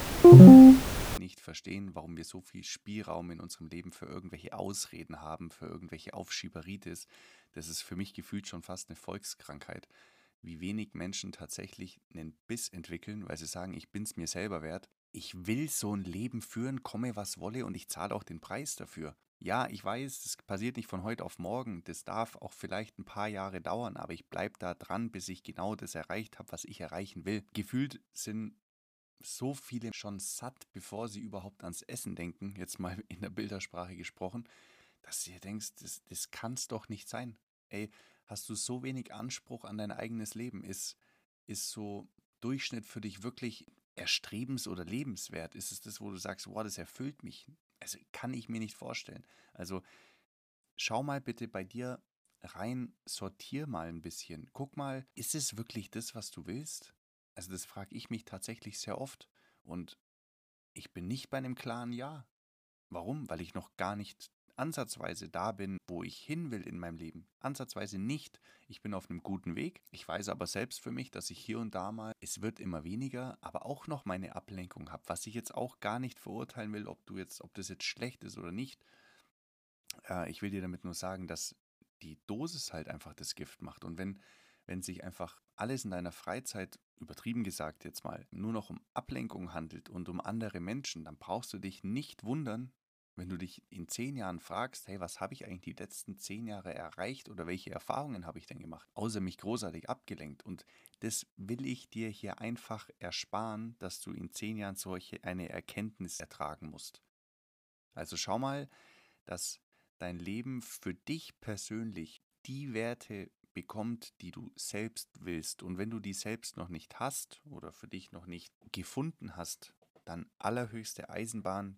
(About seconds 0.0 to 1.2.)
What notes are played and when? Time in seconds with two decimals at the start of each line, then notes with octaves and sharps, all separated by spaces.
0.25 F4
0.32 C3
0.40 F#3
0.47 C4